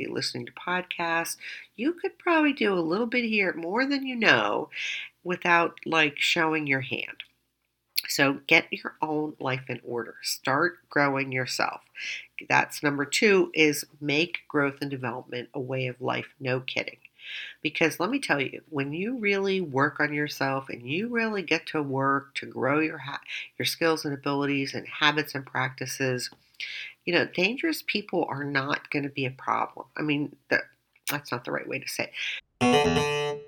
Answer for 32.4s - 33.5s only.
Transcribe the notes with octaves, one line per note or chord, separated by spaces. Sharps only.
B2
D3
E2
D3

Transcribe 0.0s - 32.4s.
be listening to podcasts, you could probably do a little bit here more than you know, without like showing your hand. So get your own life in order. Start growing yourself. That's number two is make growth and development a way of life. No kidding. Because let me tell you, when you really work on yourself and you really get to work to grow your ha- your skills and abilities and habits and practices, you know, dangerous people are not going to be a problem. I mean, that, that's not the right way to say it